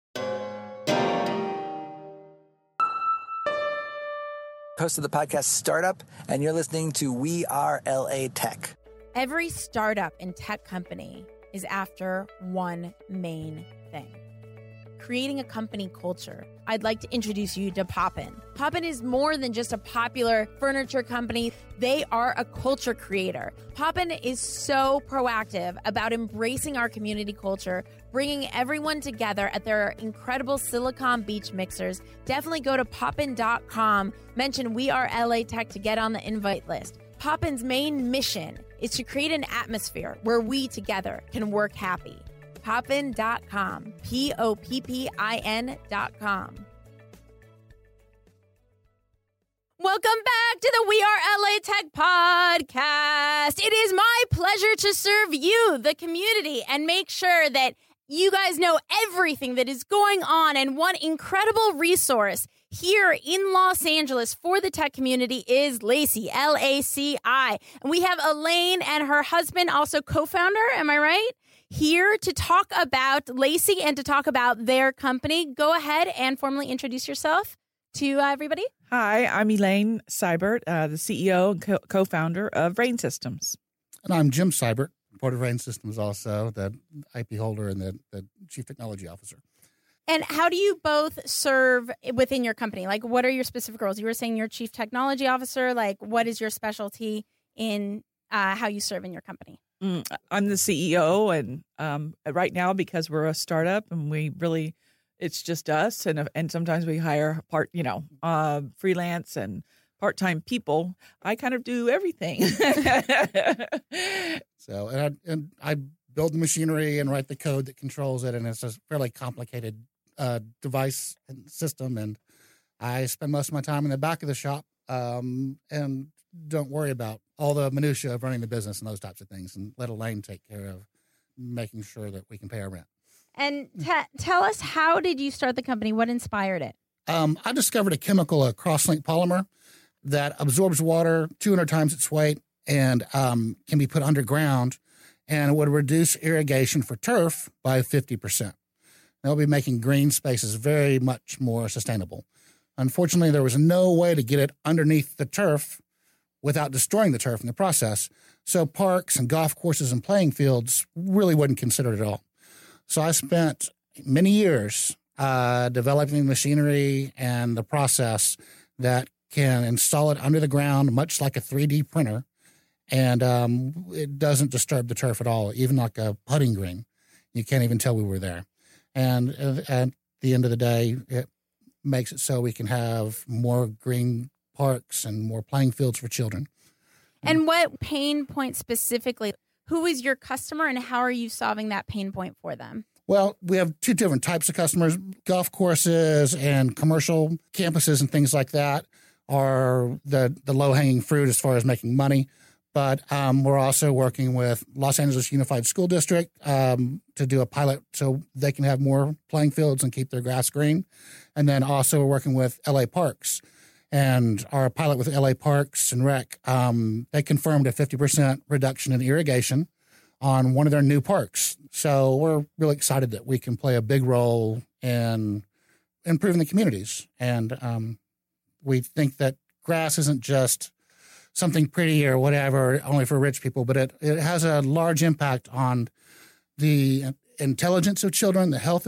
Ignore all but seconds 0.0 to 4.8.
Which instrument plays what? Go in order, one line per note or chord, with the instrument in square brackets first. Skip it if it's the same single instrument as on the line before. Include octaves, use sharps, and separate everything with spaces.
[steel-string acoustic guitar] G#2 C#5
E2 F3 G3 A3 A#3 C#5
D#3
[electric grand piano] E6
D5